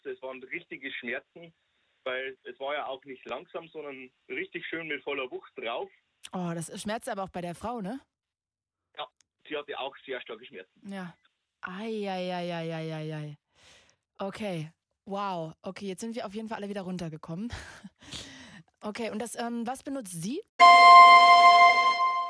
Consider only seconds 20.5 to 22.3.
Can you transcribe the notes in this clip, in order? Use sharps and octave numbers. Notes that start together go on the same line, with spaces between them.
F5 C6